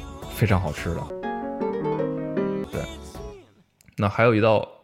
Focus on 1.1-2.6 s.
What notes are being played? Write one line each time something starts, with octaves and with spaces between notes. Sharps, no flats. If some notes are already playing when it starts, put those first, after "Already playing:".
Already playing: F#3
A#3 G#4
C#4
G3 A4
A#4
D#3 A4
B4
C4 A#4
D#4
G3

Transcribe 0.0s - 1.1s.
非常好吃的。